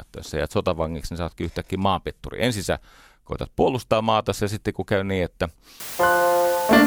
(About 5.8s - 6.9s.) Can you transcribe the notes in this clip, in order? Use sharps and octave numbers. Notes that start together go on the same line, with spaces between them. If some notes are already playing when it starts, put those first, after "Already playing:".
F3 C6 F#6
A3 A#3 D4